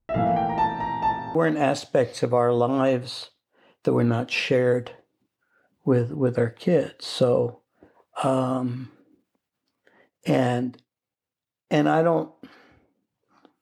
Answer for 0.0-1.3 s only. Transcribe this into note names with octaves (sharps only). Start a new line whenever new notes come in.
E5
A2 E3 A#3 F5
G5
A#5
A5
A#5
A5